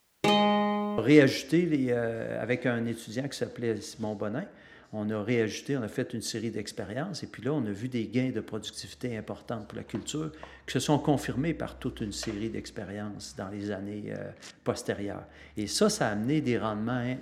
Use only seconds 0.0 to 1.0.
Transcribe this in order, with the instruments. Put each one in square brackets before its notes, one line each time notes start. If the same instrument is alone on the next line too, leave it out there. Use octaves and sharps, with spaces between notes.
[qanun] G#3 D#5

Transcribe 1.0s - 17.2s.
réajusté les, euh, avec un étudiant qui s'appelait Simon Bonin. On a réajusté, on a fait une série d'expériences et puis là, on a vu des gains de productivité importants pour la culture qui se sont confirmés par toute une série d'expériences dans les années euh, postérieures. Et ça, ça a amené des rendements, hein,